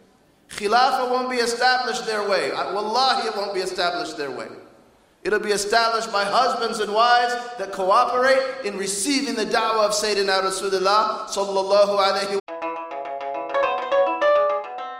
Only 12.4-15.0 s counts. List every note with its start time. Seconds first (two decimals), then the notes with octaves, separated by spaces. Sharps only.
12.48 E3
12.62 E3
12.76 E3
12.91 C#3
13.05 C#3
13.21 C#3
13.34 E3
13.49 C#3 C#5
13.63 B3 C5
13.78 B2 C5
13.92 B3 C#5
14.06 E4
14.21 G#3 D5
14.35 G#3
14.50 G#3
14.64 B2
14.78 C4